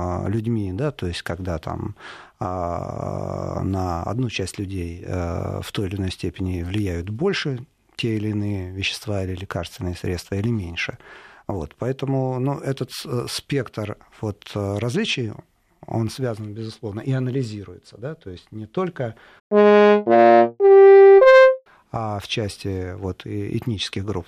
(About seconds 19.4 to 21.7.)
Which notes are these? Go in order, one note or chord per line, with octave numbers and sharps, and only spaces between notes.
G#3
A#2
G4
C5